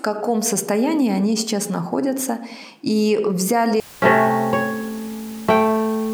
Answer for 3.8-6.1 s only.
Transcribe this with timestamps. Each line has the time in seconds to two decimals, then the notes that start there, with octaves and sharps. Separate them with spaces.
4.02 C3 A3 C#4
4.53 C#5
5.48 A3 G5